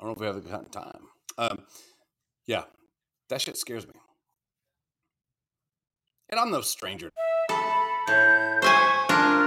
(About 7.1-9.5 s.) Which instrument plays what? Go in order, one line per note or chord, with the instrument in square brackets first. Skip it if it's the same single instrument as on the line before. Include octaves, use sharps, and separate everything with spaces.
[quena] E5
[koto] A4 [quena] B5
[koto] A2 [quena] G6
[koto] C5 E5 G#5 [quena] C#6
[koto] D4 F4 A#4 [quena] F6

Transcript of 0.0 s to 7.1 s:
don't know if we have the kind of time. Um, yeah, that shit scares me. And I'm no stranger